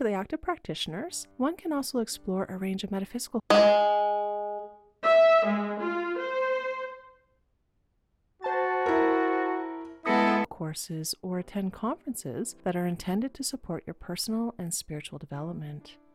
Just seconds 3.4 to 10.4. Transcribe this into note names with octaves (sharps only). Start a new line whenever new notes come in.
G#3
E5
G#3
F4
C5
F#4 C5 A5 A6
E4 A#4
G#3 B3 E4 A4 D#6 A#6 C#7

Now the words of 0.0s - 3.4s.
the active practitioners, one can also explore a range of metaphysical